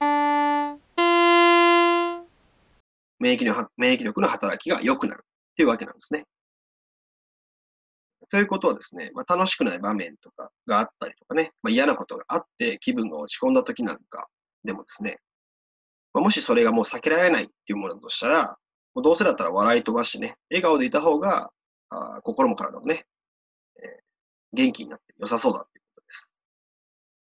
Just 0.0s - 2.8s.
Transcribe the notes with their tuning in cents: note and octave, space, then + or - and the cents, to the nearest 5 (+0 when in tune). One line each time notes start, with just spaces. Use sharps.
D4 -10
F4 -25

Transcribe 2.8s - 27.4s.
免疫の免疫力の働きが良くなるっていうわけなんですね。ということはですね、まあ、楽しくない場面とかがあったりとかね、まあ、嫌なことがあって気分が落ち込んだ時なんかでもですね、まあ、もしそれがもう避けられないっていうものだとしたら、もうどうせだったら笑い飛ばしてね、笑顔でいた方が、あ心も体もね、えー、元気になって良さそうだっていうことです。